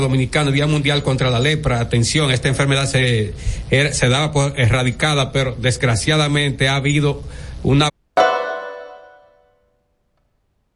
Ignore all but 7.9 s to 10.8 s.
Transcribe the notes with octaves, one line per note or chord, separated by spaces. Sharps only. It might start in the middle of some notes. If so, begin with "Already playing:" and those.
B4 C5 D5 E5 F#5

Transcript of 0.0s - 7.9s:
Dominicana, Día Mundial contra la Lepra. Atención, esta enfermedad se, era- se daba por erradicada, pero desgraciadamente ha habido una